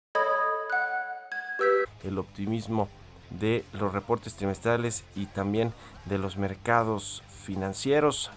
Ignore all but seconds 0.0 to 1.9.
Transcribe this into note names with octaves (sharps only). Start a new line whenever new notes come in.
A4 C#5 D#5 B5 D#6 G#6
F#5 F#6
G#6
G4 B4 E6 G6 B6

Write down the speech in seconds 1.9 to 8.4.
el optimismo de los reportes trimestrales y también de los mercados financieros.